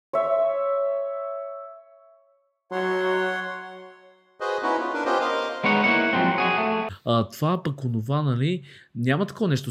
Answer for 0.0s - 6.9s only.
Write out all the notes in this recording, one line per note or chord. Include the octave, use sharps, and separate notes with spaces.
C#5 E5
F#3 C#5 F#5 C6
F#4 G#4 B4 C5 D#5
B3 C#4 D#4 E4 F#4 B4
F4
D4 A#4 B4
B3 C#4 F4 G4 C5 D#5
A#4 C5 D#5 F5
G#3 B3 D#4 C#5 F#5
A#3 E4 F#5
F3 F#3 G#3 C4
F#4 G#4
A3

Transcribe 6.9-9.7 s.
а, това, пък онова, нали? Няма такова нещо.